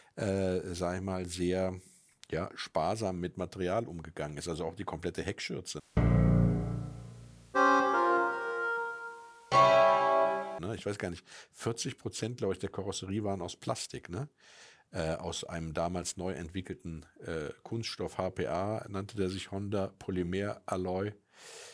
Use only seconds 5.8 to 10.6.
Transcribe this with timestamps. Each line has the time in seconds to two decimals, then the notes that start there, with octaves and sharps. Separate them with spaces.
5.97 A#1 D3
7.55 C#4 G4 C5
7.93 F4 A#4
8.31 A#4
9.52 G3 C#4 E4